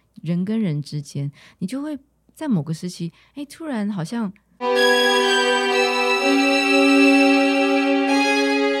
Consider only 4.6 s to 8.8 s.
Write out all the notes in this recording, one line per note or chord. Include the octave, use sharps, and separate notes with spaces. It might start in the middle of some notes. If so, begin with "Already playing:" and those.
Already playing: B3 G4
G#6
G6
E6
C#4 G4
C#4 G#4 G#5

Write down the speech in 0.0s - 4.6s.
人跟人之间，你就会在某个时期，哎，突然好像